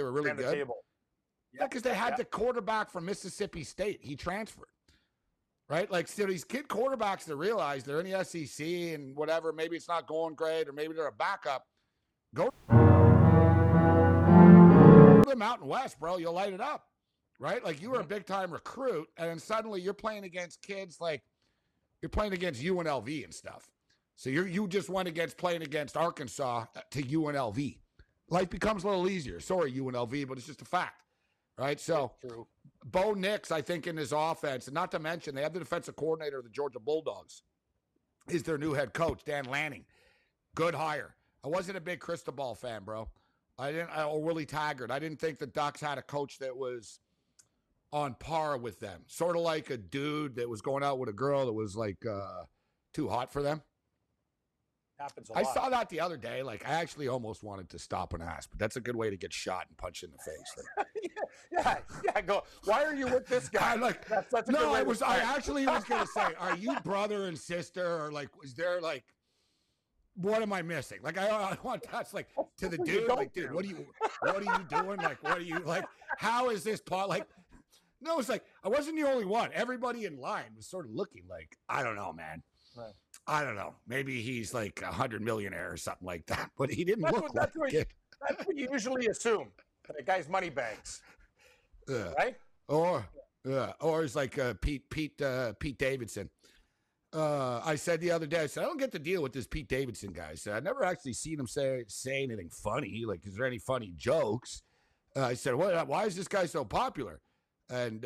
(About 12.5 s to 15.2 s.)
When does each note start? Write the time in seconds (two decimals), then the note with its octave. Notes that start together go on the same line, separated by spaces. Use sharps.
12.69 F#2 A#2 D#3
13.19 E3
13.67 F#2 B2 E3
14.22 G2 F3 G3 A3
14.67 A#1 A#2 D3 D#3 G#3 C#4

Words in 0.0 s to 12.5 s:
were really good. Yeah, because they had Yeah. the quarterback from Mississippi State. He transferred. Right? Like, so these kid quarterbacks that realize they're in the SEC and whatever, maybe it's not going great or maybe they're a backup. Go